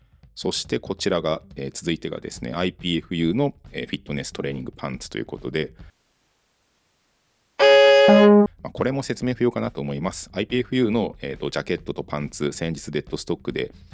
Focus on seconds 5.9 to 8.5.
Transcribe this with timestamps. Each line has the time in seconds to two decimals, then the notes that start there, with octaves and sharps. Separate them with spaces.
7.60 G#4 C#5
8.08 G#3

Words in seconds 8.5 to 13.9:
まあ、これも説明不要かなと思います。IPFU の、えーとジャケットとパンツ、先日デッドストックで、